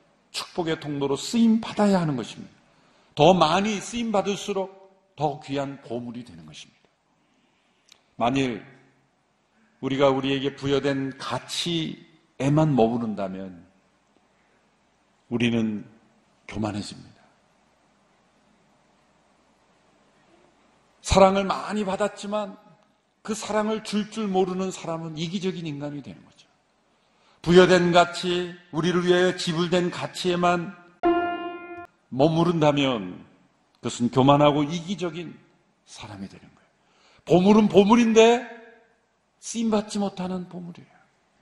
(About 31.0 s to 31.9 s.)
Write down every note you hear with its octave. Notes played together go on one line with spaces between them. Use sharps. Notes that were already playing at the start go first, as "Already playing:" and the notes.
F4 F5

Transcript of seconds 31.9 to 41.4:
머무른다면 그것은 교만하고 이기적인 사람이 되는 거예요. 보물은 보물인데 쓰임받지 못하는 보물이에요.